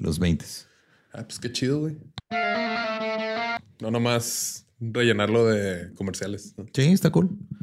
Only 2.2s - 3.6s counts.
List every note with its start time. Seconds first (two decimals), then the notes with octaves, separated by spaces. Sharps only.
2.32 A3 F5
2.43 G#3
2.55 A#3 E5
2.65 A3 F5
2.76 A#3
2.83 A3 E5
3.01 A3
3.18 A3
3.36 A#3 F5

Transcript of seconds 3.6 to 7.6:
No nomás rellenarlo de comerciales. ¿no? Sí, está cool.